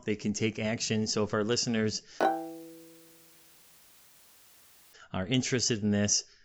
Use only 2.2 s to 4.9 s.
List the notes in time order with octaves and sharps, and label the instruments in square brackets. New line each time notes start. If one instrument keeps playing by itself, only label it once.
[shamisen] E3 E4 G5